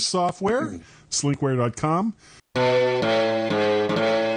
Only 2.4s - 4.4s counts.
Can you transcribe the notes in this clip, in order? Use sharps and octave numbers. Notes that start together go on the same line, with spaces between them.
B2
A2
G#2
G#2
A2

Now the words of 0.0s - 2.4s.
Software, slinkware.com.